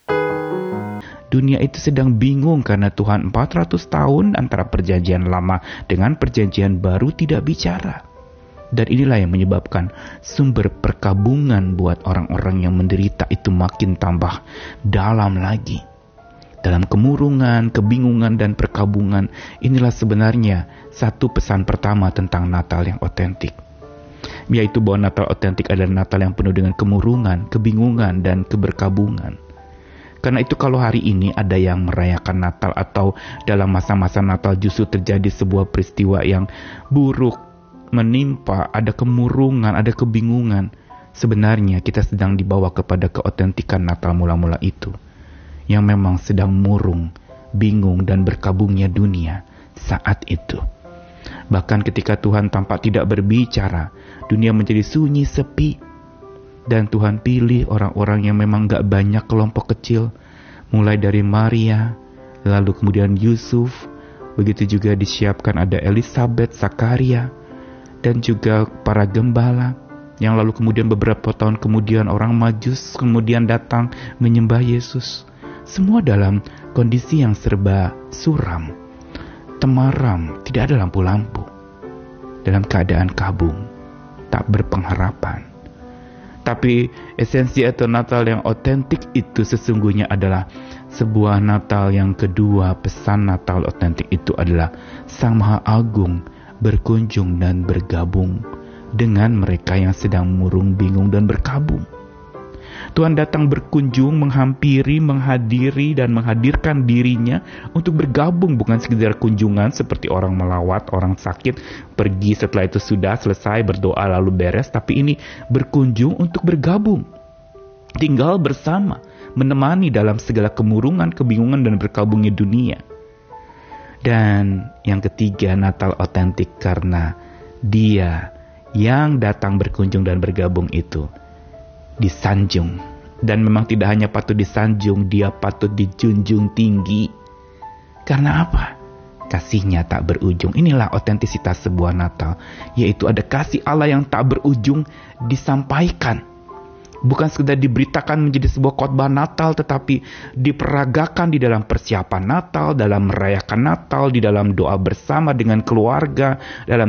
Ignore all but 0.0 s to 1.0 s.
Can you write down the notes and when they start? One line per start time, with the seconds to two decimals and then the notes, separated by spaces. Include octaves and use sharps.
0.08 D#3 G#4 B4
0.30 D#3
0.51 F#3
0.72 G#2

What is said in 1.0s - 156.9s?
Dunia itu sedang bingung karena Tuhan 400 tahun antara perjanjian lama dengan perjanjian baru tidak bicara. Dan inilah yang menyebabkan sumber perkabungan buat orang-orang yang menderita itu makin tambah dalam lagi dalam kemurungan, kebingungan, dan perkabungan, inilah sebenarnya satu pesan pertama tentang Natal yang otentik. Yaitu bahwa Natal otentik adalah Natal yang penuh dengan kemurungan, kebingungan, dan keberkabungan. Karena itu kalau hari ini ada yang merayakan Natal atau dalam masa-masa Natal justru terjadi sebuah peristiwa yang buruk, menimpa, ada kemurungan, ada kebingungan, sebenarnya kita sedang dibawa kepada keotentikan Natal mula-mula itu yang memang sedang murung, bingung dan berkabungnya dunia saat itu. Bahkan ketika Tuhan tampak tidak berbicara, dunia menjadi sunyi sepi. Dan Tuhan pilih orang-orang yang memang gak banyak kelompok kecil, mulai dari Maria, lalu kemudian Yusuf, begitu juga disiapkan ada Elizabeth, Zakaria, dan juga para gembala, yang lalu kemudian beberapa tahun kemudian orang majus kemudian datang menyembah Yesus. Semua dalam kondisi yang serba suram, temaram, tidak ada lampu-lampu. Dalam keadaan kabung, tak berpengharapan. Tapi esensi atau Natal yang otentik itu sesungguhnya adalah sebuah Natal yang kedua. Pesan Natal otentik itu adalah Sang Maha Agung berkunjung dan bergabung dengan mereka yang sedang murung, bingung, dan berkabung. Tuhan datang berkunjung, menghampiri, menghadiri, dan menghadirkan dirinya untuk bergabung bukan sekedar kunjungan seperti orang melawat, orang sakit, pergi setelah itu sudah selesai berdoa lalu beres, tapi ini berkunjung untuk bergabung. Tinggal bersama, menemani dalam segala kemurungan, kebingungan, dan berkabungnya dunia. Dan yang ketiga, Natal otentik karena dia yang datang berkunjung dan bergabung itu disanjung. Dan memang tidak hanya patut disanjung, dia patut dijunjung tinggi. Karena apa? Kasihnya tak berujung. Inilah otentisitas sebuah Natal, yaitu ada kasih Allah yang tak berujung disampaikan bukan sekedar diberitakan menjadi sebuah khotbah Natal tetapi diperagakan di dalam persiapan Natal, dalam merayakan Natal, di dalam doa bersama dengan keluarga, dalam